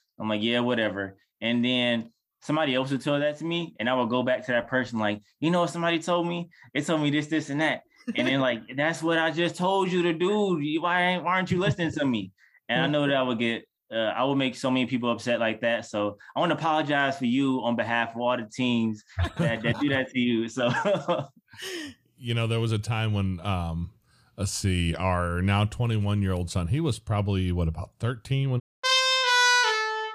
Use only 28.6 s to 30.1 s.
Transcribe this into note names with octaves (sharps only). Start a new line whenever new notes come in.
C5
B4
A4